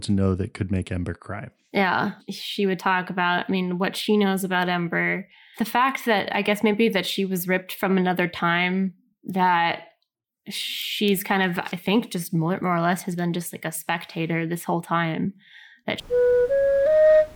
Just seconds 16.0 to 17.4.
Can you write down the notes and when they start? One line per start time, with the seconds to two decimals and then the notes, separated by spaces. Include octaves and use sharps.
16.11 B4
16.49 C#5
16.86 D#5